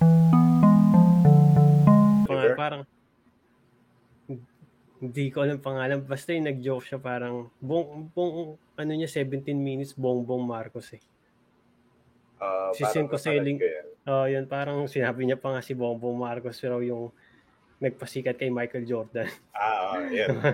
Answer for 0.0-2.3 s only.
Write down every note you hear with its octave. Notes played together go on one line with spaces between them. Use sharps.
E3
B3
G#3
F3
D3
D3
G#3